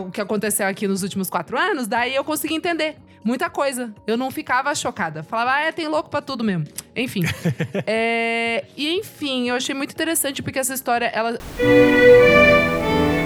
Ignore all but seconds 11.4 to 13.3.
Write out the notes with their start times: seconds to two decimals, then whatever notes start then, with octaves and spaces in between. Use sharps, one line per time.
11.59 B2 B3 D4 B4
11.90 B4
12.20 E2 E3 G3 D5
12.82 E2 E3 G3 D4 A4